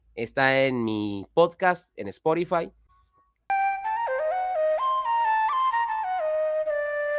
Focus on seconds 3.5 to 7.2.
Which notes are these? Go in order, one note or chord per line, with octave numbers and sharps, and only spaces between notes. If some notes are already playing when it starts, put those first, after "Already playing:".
Already playing: G5
A5
A#5
C5
D#5
F#5
D#5
C6
C6
A#5
A5
D6
C6
A#5
A5
F#5
D#5
D#5
D5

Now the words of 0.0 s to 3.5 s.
está en mi podcast, en Spotify.